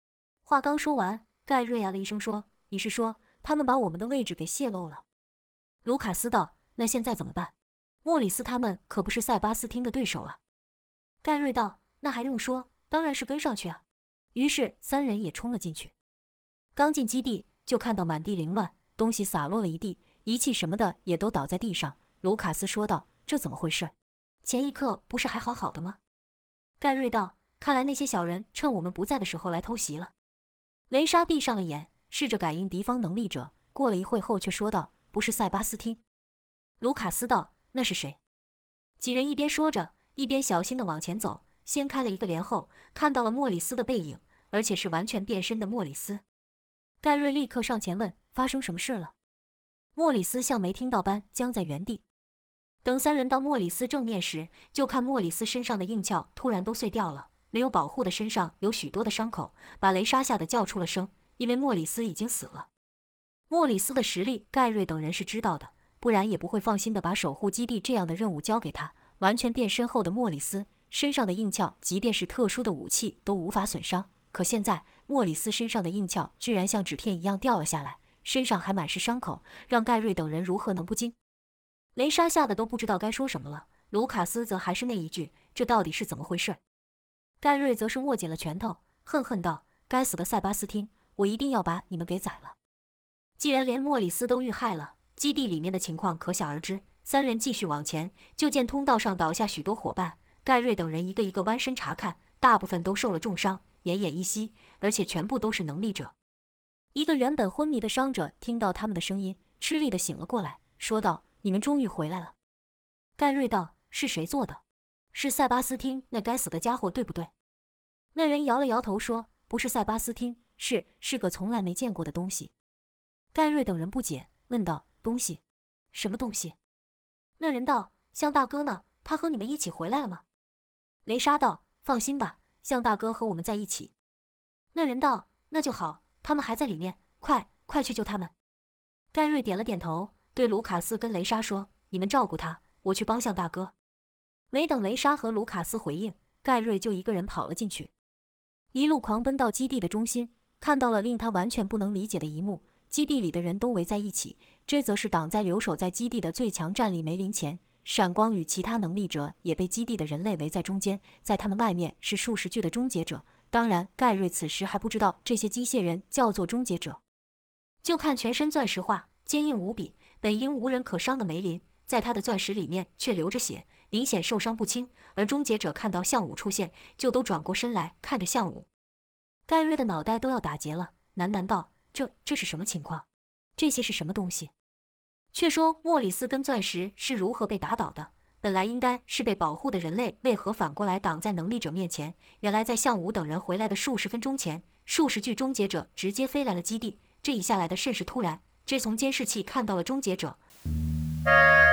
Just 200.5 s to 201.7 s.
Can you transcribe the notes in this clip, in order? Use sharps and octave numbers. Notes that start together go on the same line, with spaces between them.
D#2
C#5 D#5 F5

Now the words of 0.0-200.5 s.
话刚说完，盖瑞啊了一声说：“你是说他们把我们的位置给泄露了？”卢卡斯道：“那现在怎么办？莫里斯他们可不是塞巴斯汀的对手啊。”盖瑞道：“那还用说？当然是跟上去啊！”于是三人也冲了进去。刚进基地，就看到满地凌乱，东西洒落了一地，仪器什么的也都倒在地上。卢卡斯说道：“这怎么回事？前一刻不是还好好的吗？”盖瑞道：“看来那些小人趁我们不在的时候来偷袭了。”雷莎闭上了眼，试着感应敌方能力者。过了一会后，却说道：“不是塞巴斯汀。”卢卡斯道：“那是谁？”几人一边说着，一边小心地往前走。掀开了一个帘后，看到了莫里斯的背影，而且是完全变身的莫里斯。盖瑞立刻上前问：“发生什么事了？”莫里斯像没听到般僵在原地。等三人到莫里斯正面时，就看莫里斯身上的硬壳突然都碎掉了。没有保护的身上有许多的伤口，把雷莎吓得叫出了声，因为莫里斯已经死了。莫里斯的实力，盖瑞等人是知道的，不然也不会放心的把守护基地这样的任务交给他。完全变身后的莫里斯身上的硬壳，即便是特殊的武器都无法损伤。可现在，莫里斯身上的硬壳居然像纸片一样掉了下来，身上还满是伤口，让盖瑞等人如何能不惊？雷莎吓得都不知道该说什么了。卢卡斯则还是那一句：“这到底是怎么回事？”盖瑞则是握紧了拳头，恨恨道：“该死的塞巴斯汀，我一定要把你们给宰了！”既然连莫里斯都遇害了，基地里面的情况可想而知。三人继续往前，就见通道上倒下许多伙伴。盖瑞等人一个一个弯身查看，大部分都受了重伤，奄奄一息，而且全部都是能力者。一个原本昏迷的伤者听到他们的声音，吃力的醒了过来，说道：“你们终于回来了。”盖瑞道：“是谁做的？”是塞巴斯汀那该死的家伙，对不对？那人摇了摇头说：“不是塞巴斯汀，是是个从来没见过的东西。”盖瑞等人不解，问道：“东西？什么东西？”那人道：“像大哥呢？他和你们一起回来了吗？”雷莎道：“放心吧，向大哥和我们在一起。”那人道：“那就好，他们还在里面，快快去救他们。”盖瑞点了点头，对卢卡斯跟雷莎说：“你们照顾他，我去帮向大哥。”没等雷莎和卢卡斯回应，盖瑞就一个人跑了进去，一路狂奔到基地的中心，看到了令他完全不能理解的一幕：基地里的人都围在一起，这则是挡在留守在基地的最强战力梅林前。闪光与其他能力者也被基地的人类围在中间，在他们外面是数十具的终结者。当然，盖瑞此时还不知道这些机械人叫做终结者。就看全身钻石化、坚硬无比，本应无人可伤的梅林。在他的钻石里面却流着血，明显受伤不轻。而终结者看到项武出现，就都转过身来看着项武。盖瑞的脑袋都要打结了，喃喃道：“这这是什么情况？这些是什么东西？”却说莫里斯跟钻石是如何被打倒的？本来应该是被保护的人类，为何反过来挡在能力者面前？原来在向武等人回来的数十分钟前，数十具终结者直接飞来了基地。这一下来的甚是突然。这从监视器看到了终结者。